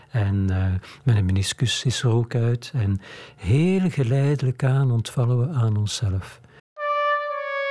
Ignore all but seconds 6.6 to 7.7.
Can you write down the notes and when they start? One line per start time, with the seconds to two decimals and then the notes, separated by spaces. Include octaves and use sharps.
6.79 D5
7.29 C#5